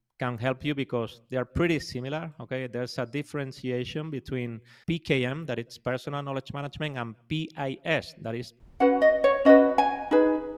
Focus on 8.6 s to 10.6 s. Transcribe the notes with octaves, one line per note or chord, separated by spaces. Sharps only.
C#4 F#4 B4 F#5
D#5
C#5
C#4 F#4 B4 D#5
G#5
D#4 G#4 B4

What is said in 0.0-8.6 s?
can help you because they are pretty similar. Okay, there's a differentiation between PKM, that is personal knowledge management, and PIS, that is